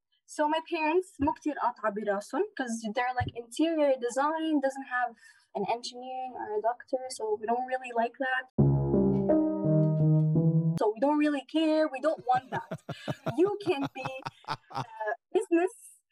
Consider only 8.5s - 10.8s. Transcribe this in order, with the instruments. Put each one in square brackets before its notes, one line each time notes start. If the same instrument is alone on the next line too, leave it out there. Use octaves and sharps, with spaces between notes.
[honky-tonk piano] C#2
G3
D#4
D#3
D#3
E3